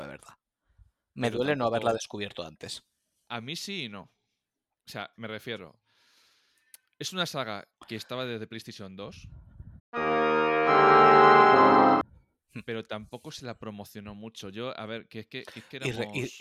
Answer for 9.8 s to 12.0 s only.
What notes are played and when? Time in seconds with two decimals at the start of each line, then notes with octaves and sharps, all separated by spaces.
9.95 D#2 A#3 A#4 D#6
10.67 D3 G#3 G4 C6 E6
11.51 F2 G#2 C#3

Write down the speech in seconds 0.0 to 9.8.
de verdad. Me Pero duele no haberla descubierto antes. A mí sí y no. O sea, me refiero. Es una saga que estaba desde PlayStation 2,